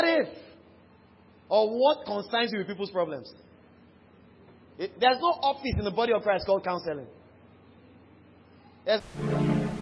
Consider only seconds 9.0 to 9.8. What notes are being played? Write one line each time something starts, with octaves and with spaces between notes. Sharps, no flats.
D3 F3 G#3 A3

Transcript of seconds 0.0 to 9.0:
if? Or what concerns you with people's problems? It, there's no office in the body of Christ called counseling. There's